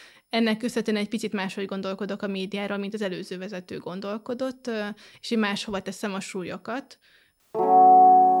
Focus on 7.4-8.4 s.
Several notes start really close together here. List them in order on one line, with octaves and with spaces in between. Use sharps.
A3 F#3 C#4